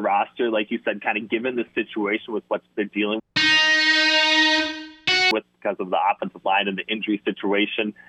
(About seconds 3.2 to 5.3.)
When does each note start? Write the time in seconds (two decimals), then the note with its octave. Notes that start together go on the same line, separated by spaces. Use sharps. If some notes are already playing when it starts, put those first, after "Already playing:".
3.37 D#4
5.09 F#4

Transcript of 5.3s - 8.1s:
with because of the offensive line and the injury situation,